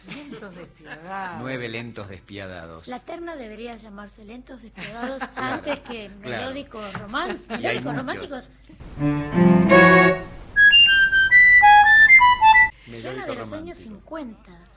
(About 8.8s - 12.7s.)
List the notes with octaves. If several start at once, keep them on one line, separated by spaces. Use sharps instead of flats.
D3
G2 C3 F3
E3 F3 F#4 C#5
G#6
F7
G6
G6
B6
G#5
A6
C7
B5
A5
B6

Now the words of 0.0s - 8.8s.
lentos despiadados. Nueve lentos despiadados. La terna debería llamarse lentos despiadados antes que claro. melódicos románticos. Melódicos románticos